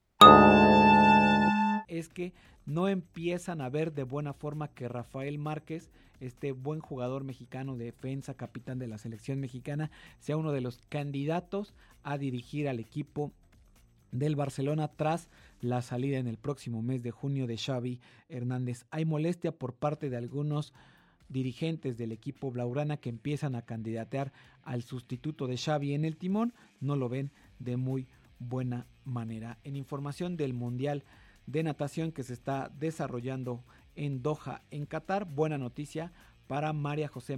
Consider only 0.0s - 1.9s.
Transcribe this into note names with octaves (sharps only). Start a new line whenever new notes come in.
D2 G#2 G#3 A5 D#6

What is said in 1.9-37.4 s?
es que no empiezan a ver de buena forma que Rafael Márquez, este buen jugador mexicano de defensa, capitán de la selección mexicana, sea uno de los candidatos a dirigir al equipo del Barcelona tras la salida en el próximo mes de junio de Xavi Hernández. Hay molestia por parte de algunos dirigentes del equipo Blaurana que empiezan a candidatear al sustituto de Xavi en el timón, no lo ven de muy buena manera. En información del Mundial de Natación que se está desarrollando en Doha, en Qatar, buena noticia para María José